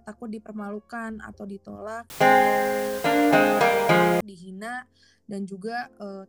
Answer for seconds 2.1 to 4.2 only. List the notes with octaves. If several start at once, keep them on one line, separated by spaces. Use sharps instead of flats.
G#3 C4
A#3 D4
G#3 C4
G3 A#3
F3 G#3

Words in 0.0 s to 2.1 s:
takut dipermalukan atau ditolak,